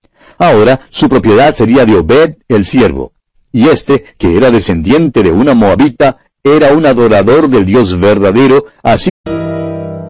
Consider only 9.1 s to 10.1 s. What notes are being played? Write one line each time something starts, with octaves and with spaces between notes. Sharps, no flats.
G2 E3 G3 E4 A#4 D#5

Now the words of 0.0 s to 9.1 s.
Ahora su propiedad sería de Obed el siervo, y éste, que era descendiente de una moabita, era un adorador del Dios verdadero, así